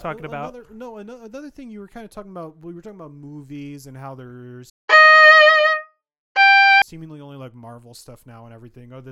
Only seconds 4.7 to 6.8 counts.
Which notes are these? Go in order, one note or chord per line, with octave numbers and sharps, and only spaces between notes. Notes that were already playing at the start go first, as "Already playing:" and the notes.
D#5
G5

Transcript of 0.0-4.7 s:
talking Uh, about another, no another thing you were kind of talking about. We were talking about movies and how there's